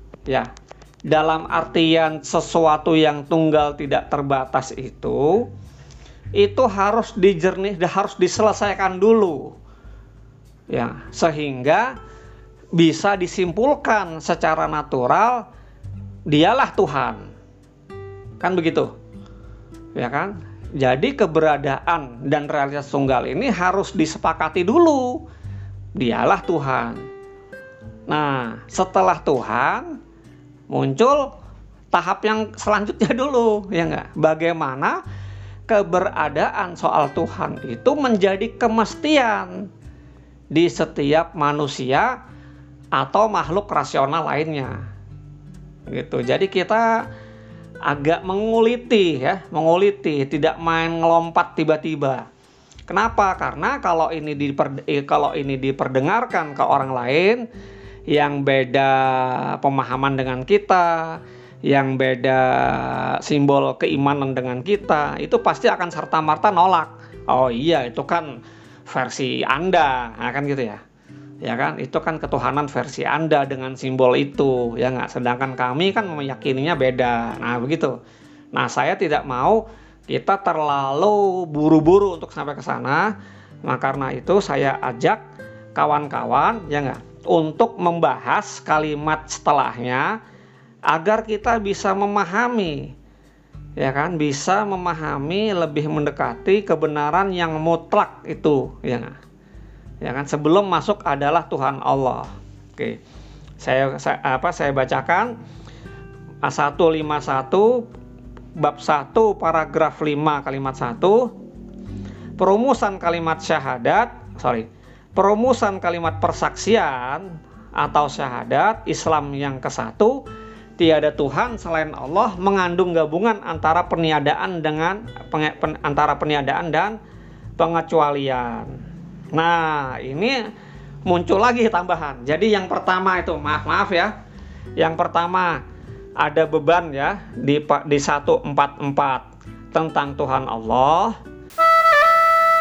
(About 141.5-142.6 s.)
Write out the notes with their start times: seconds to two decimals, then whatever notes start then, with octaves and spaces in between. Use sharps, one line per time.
141.59 E5
141.82 E5
141.93 D5
142.03 E5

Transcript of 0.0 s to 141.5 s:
ya dalam artian sesuatu yang tunggal tidak terbatas itu itu harus dijernih harus diselesaikan dulu ya sehingga bisa disimpulkan secara natural dialah Tuhan. Kan begitu? Ya kan? Jadi keberadaan dan realitas tunggal ini harus disepakati dulu. Dialah Tuhan. Nah setelah Tuhan muncul tahap yang selanjutnya dulu ya enggak bagaimana keberadaan soal Tuhan itu menjadi kemestian di setiap manusia atau makhluk rasional lainnya. Gitu. Jadi kita agak menguliti ya, menguliti, tidak main ngelompat tiba-tiba. Kenapa? Karena kalau ini diper, eh, kalau ini diperdengarkan ke orang lain yang beda pemahaman dengan kita, yang beda simbol keimanan dengan kita, itu pasti akan serta-merta nolak. Oh iya, itu kan versi Anda, nah, kan gitu ya. Ya kan, itu kan ketuhanan versi Anda dengan simbol itu, ya nggak. Sedangkan kami kan meyakininya beda. Nah, begitu. Nah, saya tidak mau kita terlalu buru-buru untuk sampai ke sana. Nah, karena itu saya ajak kawan-kawan, ya nggak, untuk membahas kalimat setelahnya agar kita bisa memahami ya kan bisa memahami lebih mendekati kebenaran yang mutlak itu ya kan? Ya kan? Sebelum masuk adalah Tuhan Allah. Oke. Saya, saya apa saya bacakan. A151 bab 1 paragraf 5 kalimat 1 perumusan kalimat syahadat, sorry, perumusan kalimat persaksian atau syahadat Islam yang ke satu tiada Tuhan selain Allah mengandung gabungan antara peniadaan dengan pen, antara peniadaan dan pengecualian. Nah, ini muncul lagi tambahan. Jadi yang pertama itu maaf maaf ya. Yang pertama ada beban ya di di 144 tentang Tuhan Allah.